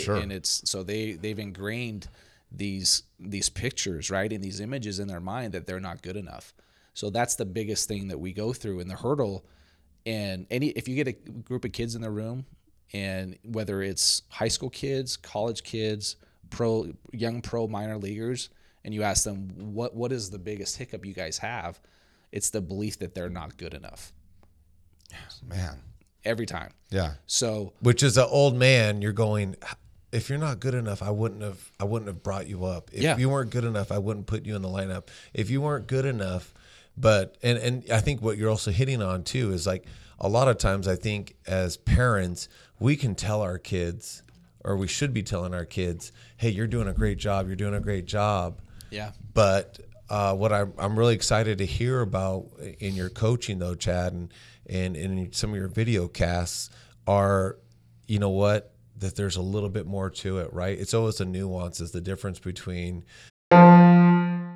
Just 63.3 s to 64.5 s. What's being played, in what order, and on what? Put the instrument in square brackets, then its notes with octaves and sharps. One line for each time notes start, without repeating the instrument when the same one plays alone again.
[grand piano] F3